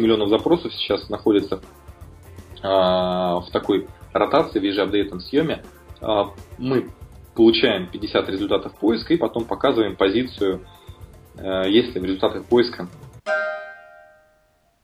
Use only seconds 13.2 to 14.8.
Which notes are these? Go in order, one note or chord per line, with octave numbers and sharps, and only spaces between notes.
D#5 F5 G5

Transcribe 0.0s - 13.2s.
миллионов запросов сейчас находится а, в такой ротации, в ежеапдейтном съеме. А, мы получаем 50 результатов поиска и потом показываем позицию, э, если в результатах поиска